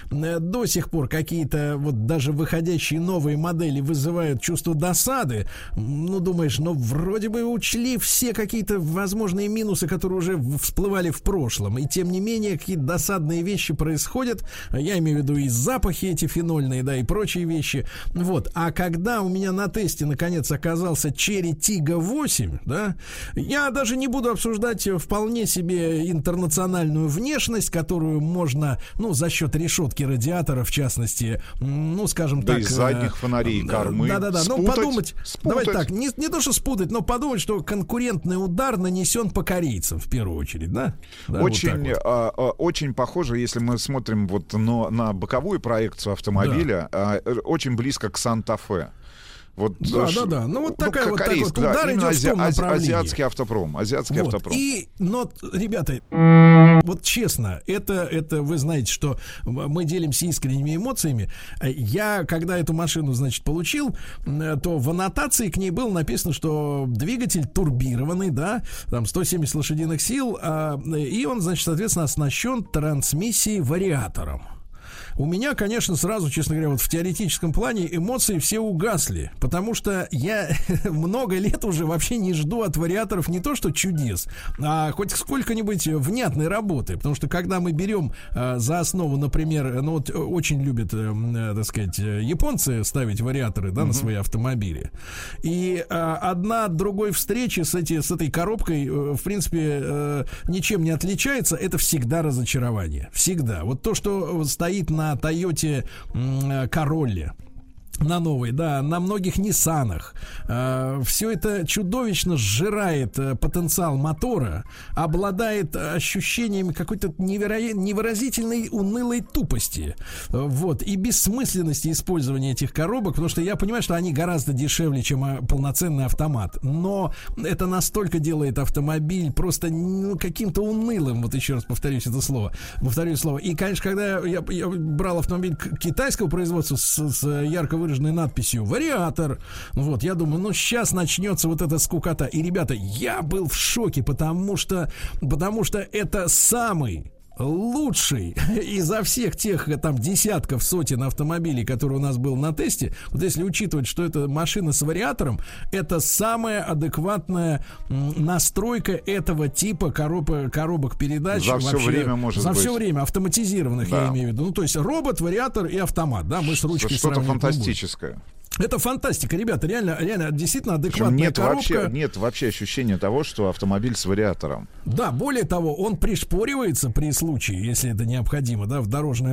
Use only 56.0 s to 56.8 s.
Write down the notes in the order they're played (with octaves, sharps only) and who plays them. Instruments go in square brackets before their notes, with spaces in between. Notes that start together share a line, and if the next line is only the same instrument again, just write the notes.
[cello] E3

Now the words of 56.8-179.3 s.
вот честно, это, это вы знаете, что мы делимся искренними эмоциями. Я, когда эту машину, значит, получил, то в аннотации к ней было написано, что двигатель турбированный, да, там 170 лошадиных сил, а, и он, значит, соответственно, оснащен трансмиссией вариатором. У меня, конечно, сразу, честно говоря, вот в теоретическом плане эмоции все угасли, потому что я много лет уже вообще не жду от вариаторов не то что чудес, а хоть сколько-нибудь внятной работы, потому что когда мы берем э, за основу, например, ну вот очень любят, э, э, так сказать, японцы ставить вариаторы, да, mm-hmm. на свои автомобили, и э, одна от другой встречи с, эти, с этой коробкой, э, в принципе, э, ничем не отличается, это всегда разочарование, всегда. Вот то, что стоит на на Тойоте Королле на новой, да, на многих Ниссанах. Э, все это чудовищно сжирает э, потенциал мотора, обладает ощущением какой-то неверо... невыразительной унылой тупости. Вот. И бессмысленности использования этих коробок, потому что я понимаю, что они гораздо дешевле, чем э, полноценный автомат. Но это настолько делает автомобиль просто ну, каким-то унылым. Вот еще раз повторюсь это слово. Повторю слово. И, конечно, когда я, я брал автомобиль китайского производства с, с ярко выраженной надписью «Вариатор». Вот, я думаю, ну, сейчас начнется вот эта скукота. И, ребята, я был в шоке, потому что, потому что это самый лучший изо всех тех там десятков, сотен автомобилей, которые у нас был на тесте, вот если учитывать, что это машина с вариатором, это самая адекватная настройка этого типа коробок, коробок передач. За вообще, все время может За быть. все время автоматизированных, да. я имею в виду. Ну, то есть робот, вариатор и автомат, да, мы с ручкой Что-то фантастическое. Это фантастика, ребята, реально, реально, действительно адекватная нет коробка. Вообще, нет вообще ощущения того, что автомобиль с вариатором. Да, более того, он пришпоривается при случае, если это необходимо, да, в дорожной